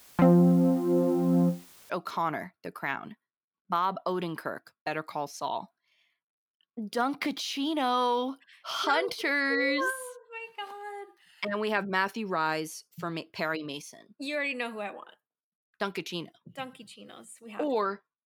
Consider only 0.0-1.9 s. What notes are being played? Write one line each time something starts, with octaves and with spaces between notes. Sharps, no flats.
F3 C4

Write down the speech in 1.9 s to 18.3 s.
O'Connor, The Crown. Bob Odenkirk, Better Call Saul. Dunkachino, Hunters. Oh my god. And we have Matthew Rhys for Ma- Perry Mason. You already know who I want. Dunkachino. Dunkachinos. We have Or